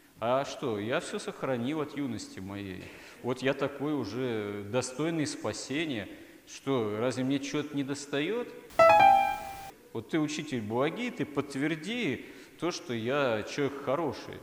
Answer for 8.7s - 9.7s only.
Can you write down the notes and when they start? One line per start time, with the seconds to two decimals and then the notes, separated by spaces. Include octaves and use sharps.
8.79 E5
8.89 G#5
9.00 G5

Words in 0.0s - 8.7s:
а что, я все сохранил от юности моей. Вот я такой уже достойный спасения. Что, разве мне чего-то не достает?